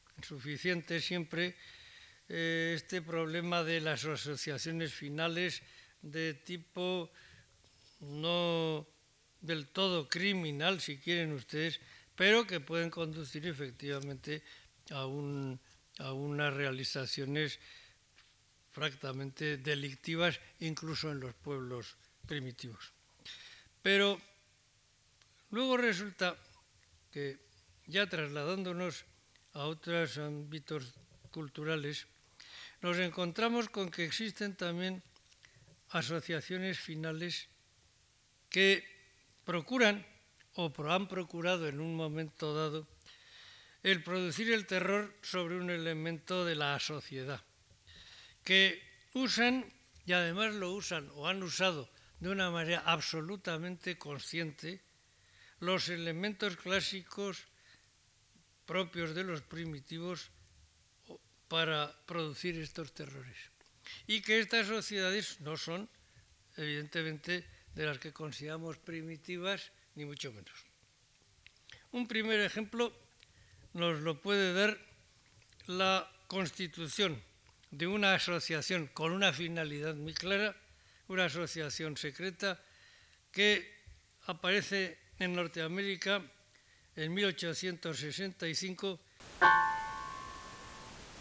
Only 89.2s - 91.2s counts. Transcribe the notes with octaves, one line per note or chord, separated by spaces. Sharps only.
A5 C6 C#6 F#6 G6 A6